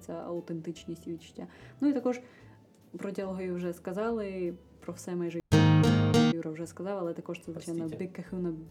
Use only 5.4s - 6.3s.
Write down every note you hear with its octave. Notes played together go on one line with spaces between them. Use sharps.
G#2 D#3 A#3
G#2 D#3 A#3
D#3 A#3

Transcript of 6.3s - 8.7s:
Юра вже сказав, але також це звичайно. Big Kahuna